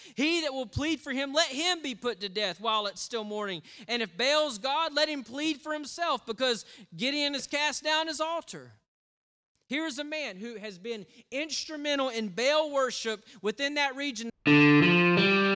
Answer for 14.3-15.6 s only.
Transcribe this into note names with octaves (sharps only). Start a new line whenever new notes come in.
D3
F3
G3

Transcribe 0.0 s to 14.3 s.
He that will plead for him, let him be put to death while it's still morning. And if Baal's God, let him plead for himself, because Gideon has cast down his altar. Here is a man who has been instrumental in Baal worship within that region.